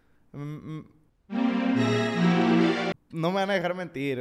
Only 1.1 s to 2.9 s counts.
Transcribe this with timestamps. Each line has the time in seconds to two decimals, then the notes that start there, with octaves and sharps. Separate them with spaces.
1.28 G3 A#3 C4
1.73 A#2 G#4 E5 A#6
2.13 F3 A#3 E4 F#4 G4
2.55 F#4 G4 D5 F5